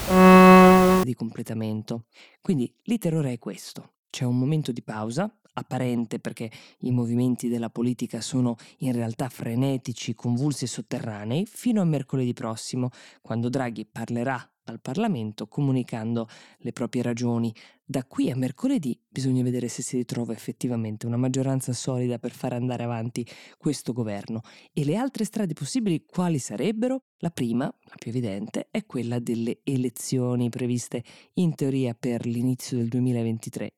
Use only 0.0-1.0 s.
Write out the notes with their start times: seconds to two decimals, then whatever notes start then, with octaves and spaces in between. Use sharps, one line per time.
0.12 F#3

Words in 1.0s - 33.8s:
di completamento. Quindi l'iterrore è questo. C'è un momento di pausa, apparente perché i movimenti della politica sono in realtà frenetici, convulsi e sotterranei, fino a mercoledì prossimo, quando Draghi parlerà al Parlamento comunicando le proprie ragioni. Da qui a mercoledì bisogna vedere se si ritrova effettivamente una maggioranza solida per fare andare avanti questo governo. E le altre strade possibili quali sarebbero? La prima, la più evidente, è quella delle elezioni previste in teoria per l'inizio del 2023